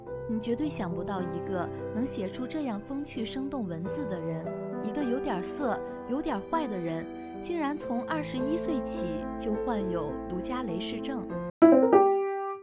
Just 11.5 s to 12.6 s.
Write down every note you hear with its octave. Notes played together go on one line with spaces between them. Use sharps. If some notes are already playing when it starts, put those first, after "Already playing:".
E4
C4
A#4
G4